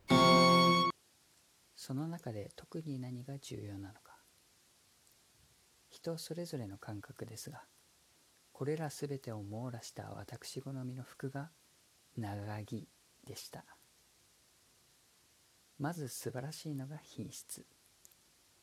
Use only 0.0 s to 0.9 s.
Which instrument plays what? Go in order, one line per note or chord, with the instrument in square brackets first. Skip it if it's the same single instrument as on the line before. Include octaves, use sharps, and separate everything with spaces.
[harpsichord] C3 [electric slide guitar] F3 [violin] C#6 C#7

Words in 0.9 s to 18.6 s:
その中で特に何が重要なのか。人それぞれの感覚ですがこれら全てを網羅した私好みの服が長着でした。まず素晴らしいのが品質。